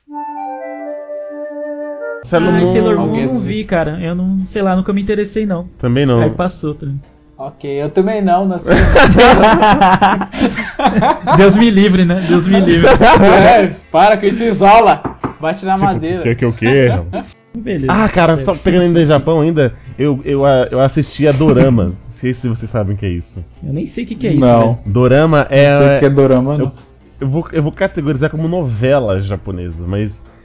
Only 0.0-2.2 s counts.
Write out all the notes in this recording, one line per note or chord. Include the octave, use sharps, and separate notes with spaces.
D4
A5
D4
G5
C5
D4 E5
G4
D5
G4
D5
G4
D4
D4
D4
G4
A#4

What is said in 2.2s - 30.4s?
Sailor ah, Moon- Sailor Moon eu não vi, cara. Eu não, sei lá, nunca me interessei não. Também não. Aí passou. Tá? Ok, eu também não, não assisti. Deus me livre, né? Deus me livre. é, para com isso, isola! Bate na madeira. Quer que o quê? Beleza. Ah, cara, só pegando ainda Japão ainda, eu, eu, eu assisti a Doramas. Não sei se vocês sabem o que é isso. Eu nem sei o que, que é isso. Não. velho. Dorama é. Não sei o que é dorama, eu, não. eu vou, eu vou categorizar como novela japonesa, mas